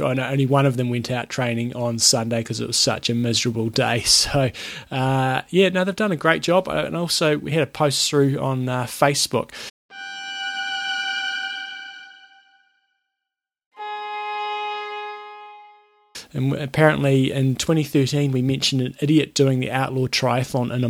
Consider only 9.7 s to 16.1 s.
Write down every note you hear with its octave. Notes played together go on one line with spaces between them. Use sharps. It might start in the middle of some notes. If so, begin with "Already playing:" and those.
G5 F#6
G#4 C6